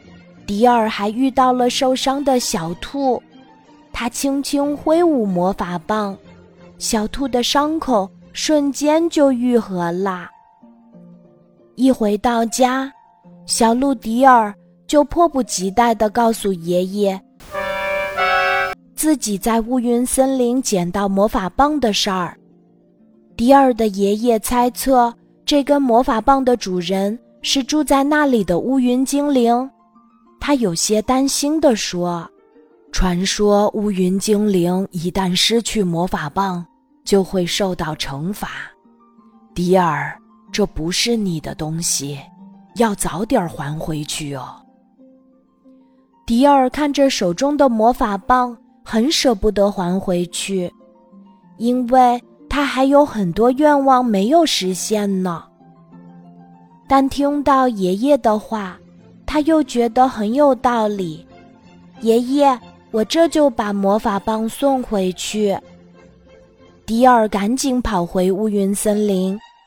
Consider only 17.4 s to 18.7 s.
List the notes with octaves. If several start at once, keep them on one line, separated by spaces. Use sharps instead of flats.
G3 C#5 D5
G4 C#5 E5 F#5 G5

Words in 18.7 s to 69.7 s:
自己在乌云森林捡到魔法棒的事儿，迪尔的爷爷猜测这根魔法棒的主人是住在那里的乌云精灵，他有些担心地说：“传说乌云精灵一旦失去魔法棒，就会受到惩罚。迪尔，这不是你的东西，要早点还回去哦。”迪尔看着手中的魔法棒。很舍不得还回去，因为他还有很多愿望没有实现呢。但听到爷爷的话，他又觉得很有道理。爷爷，我这就把魔法棒送回去。迪尔赶紧跑回乌云森林，